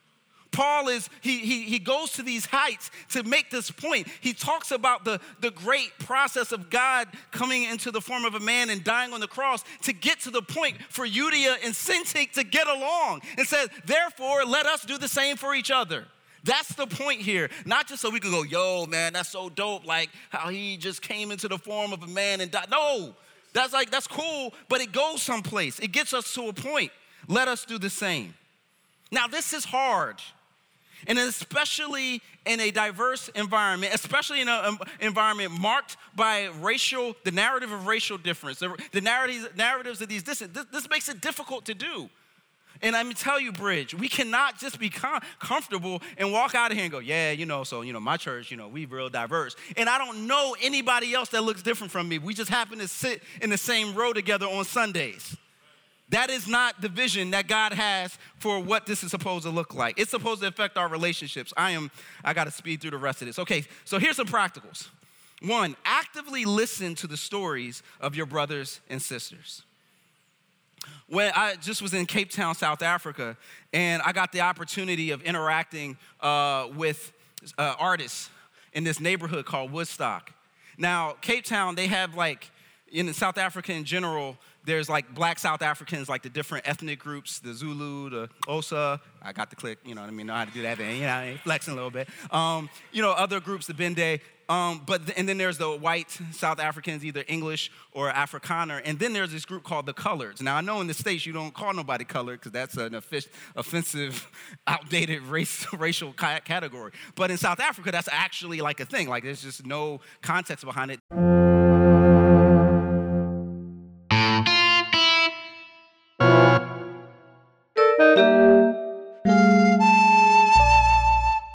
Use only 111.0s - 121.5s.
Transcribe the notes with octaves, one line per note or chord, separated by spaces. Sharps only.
F2 F3
A2
F4
E4
B2 E3 F3 C#5 F6
A4 A#4 D5
D#4
G3 A#3 G4 E5
G3 A3 G#4 F5
A5
A#1 D5